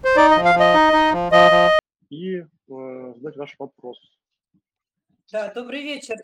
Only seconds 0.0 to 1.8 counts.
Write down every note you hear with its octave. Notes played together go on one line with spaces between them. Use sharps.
C5
D#4 D5
D#5
F3
F5
F3
D#5
D#4
D#4
F3
F3 D#5
F3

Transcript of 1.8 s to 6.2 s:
и а, задать ваш вопрос. Да, добрый вечер.